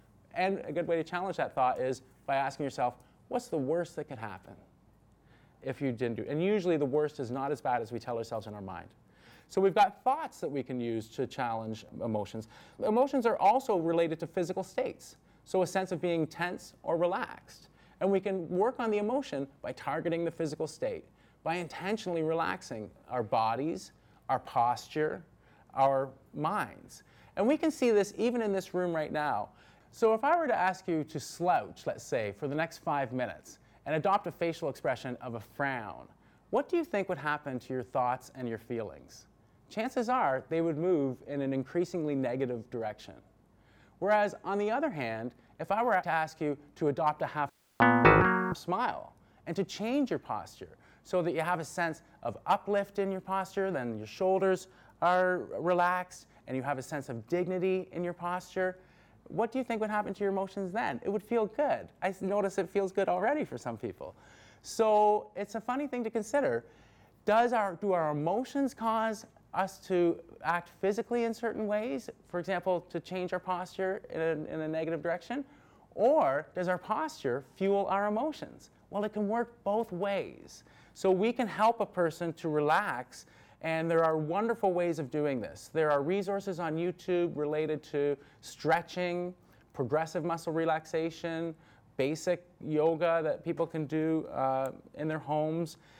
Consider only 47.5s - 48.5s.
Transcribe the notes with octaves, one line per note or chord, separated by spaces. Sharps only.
A#2 B3
G#1 D#3 E3 F#4 B4 A5
F#3 A#3